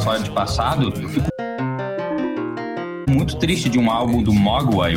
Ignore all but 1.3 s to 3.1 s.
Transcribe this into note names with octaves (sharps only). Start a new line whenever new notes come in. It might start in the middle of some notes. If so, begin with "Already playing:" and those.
Already playing: C5
A#3
C3
G3
F3 F4
D#4
C4
F4
A#2 G4
A#3
F3